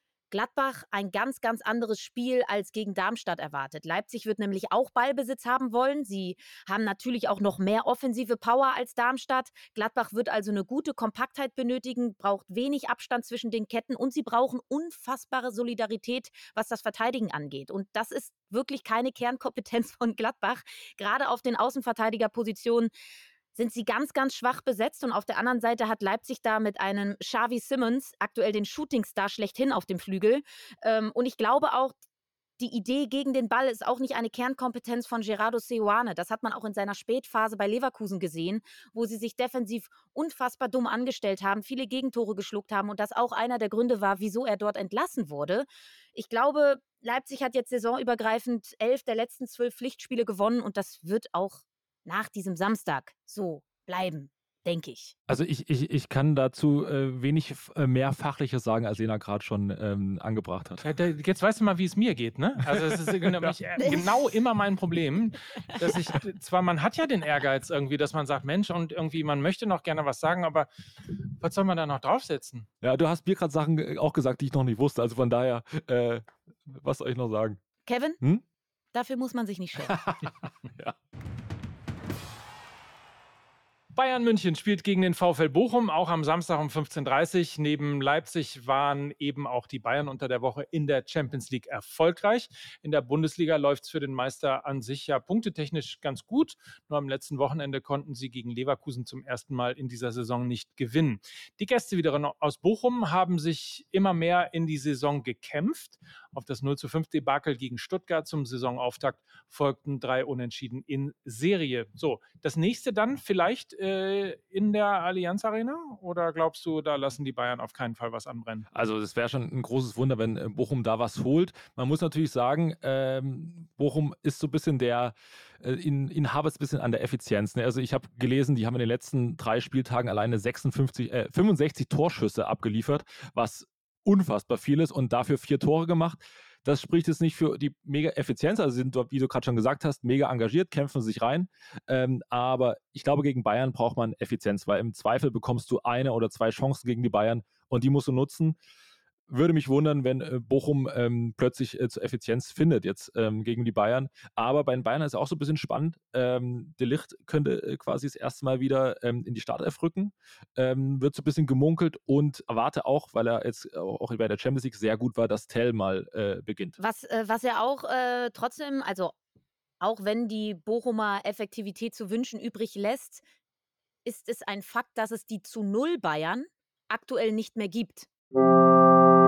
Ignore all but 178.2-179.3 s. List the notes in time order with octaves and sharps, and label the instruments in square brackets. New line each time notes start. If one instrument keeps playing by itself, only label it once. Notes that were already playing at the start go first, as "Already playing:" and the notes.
[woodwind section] C3 F3 C4 G4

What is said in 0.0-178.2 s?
Gladbach ein ganz, ganz anderes Spiel als gegen Darmstadt erwartet. Leipzig wird nämlich auch Ballbesitz haben wollen. Sie haben natürlich auch noch mehr offensive Power als Darmstadt. Gladbach wird also eine gute Kompaktheit benötigen, braucht wenig Abstand zwischen den Ketten und sie brauchen unfassbare Solidarität, was das Verteidigen angeht. Und das ist wirklich keine Kernkompetenz von Gladbach. Gerade auf den Außenverteidigerpositionen sind sie ganz, ganz schwach besetzt. Und auf der anderen Seite hat Leipzig da mit einem Xavi Simmons aktuell den Shootingstar schlechthin auf dem Flügel. Ähm, und ich glaube auch, die Idee gegen den Ball ist auch nicht eine Kernkompetenz von Gerardo Seoane. Das hat man auch in seiner Spätphase bei Leverkusen gesehen, wo sie sich defensiv unfassbar dumm angestellt haben, viele Gegentore geschluckt haben und das auch einer der Gründe war, wieso er dort entlassen wurde. Ich glaube, Leipzig hat jetzt saisonübergreifend elf der letzten zwölf Pflichtspiele gewonnen und das wird auch nach diesem Samstag so bleiben, denke ich. Also ich, ich, ich kann dazu äh, wenig äh, mehr Fachliches sagen, als Lena gerade schon ähm, angebracht hat. Ja, da, jetzt weißt du mal, wie es mir geht, ne? Also es ist nämlich ja. genau immer mein Problem, dass ich, zwar man hat ja den Ehrgeiz irgendwie, dass man sagt, Mensch, und irgendwie man möchte noch gerne was sagen, aber was soll man da noch draufsetzen? Ja, du hast mir gerade Sachen auch gesagt, die ich noch nicht wusste, also von daher, äh, was soll ich noch sagen? Kevin? Hm? Dafür muss man sich nicht schämen. ja. Bayern München spielt gegen den VfL Bochum, auch am Samstag um 15.30 Uhr. Neben Leipzig waren eben auch die Bayern unter der Woche in der Champions League erfolgreich. In der Bundesliga läuft es für den Meister an sich ja punktetechnisch ganz gut. Nur am letzten Wochenende konnten sie gegen Leverkusen zum ersten Mal in dieser Saison nicht gewinnen. Die Gäste wiederum aus Bochum haben sich immer mehr in die Saison gekämpft. Auf das 0 zu 5 Debakel gegen Stuttgart zum Saisonauftakt folgten drei Unentschieden in Serie. So, das nächste dann vielleicht äh, in der Allianz Arena oder glaubst du, da lassen die Bayern auf keinen Fall was anbrennen? Also es wäre schon ein großes Wunder, wenn äh, Bochum da was holt. Man muss natürlich sagen, ähm, Bochum ist so ein bisschen der, äh, in, in Havertz ein bisschen an der Effizienz. Ne? Also ich habe gelesen, die haben in den letzten drei Spieltagen alleine 56, äh, 65 Torschüsse abgeliefert, was unfassbar viel ist und dafür vier Tore gemacht. Das spricht jetzt nicht für die mega Effizienz, also sind dort, wie du gerade schon gesagt hast, mega engagiert, kämpfen sich rein. Ähm, aber ich glaube, gegen Bayern braucht man Effizienz, weil im Zweifel bekommst du eine oder zwei Chancen gegen die Bayern und die musst du nutzen würde mich wundern, wenn äh, Bochum ähm, plötzlich äh, zur Effizienz findet jetzt ähm, gegen die Bayern. Aber bei den Bayern ist es auch so ein bisschen spannend. Ähm, De Licht könnte äh, quasi das erste Mal wieder ähm, in die Startelf rücken. Ähm, wird so ein bisschen gemunkelt und erwarte auch, weil er jetzt auch bei der Champions League sehr gut war, dass Tell mal äh, beginnt. Was, äh, was er auch äh, trotzdem, also auch wenn die Bochumer Effektivität zu wünschen übrig lässt, ist es ein Fakt, dass es die zu Null Bayern aktuell nicht mehr gibt.